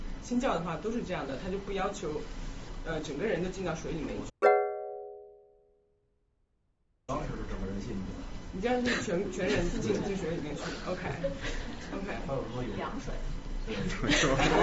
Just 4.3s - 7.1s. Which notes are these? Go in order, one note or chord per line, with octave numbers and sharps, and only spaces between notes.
G#4 B4 C#5 D#5 F#5